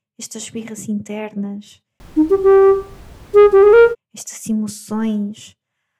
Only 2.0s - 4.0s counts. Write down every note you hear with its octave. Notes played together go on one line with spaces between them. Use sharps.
D#4
G4
G4
G#4
G4
G#4
A#4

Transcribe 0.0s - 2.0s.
estas birras internas,